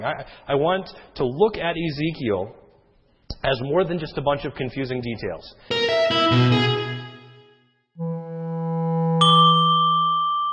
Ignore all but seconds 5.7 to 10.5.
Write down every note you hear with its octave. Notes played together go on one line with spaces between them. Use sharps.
A#4
E5
E4
B2
G#4
E3
D6 G7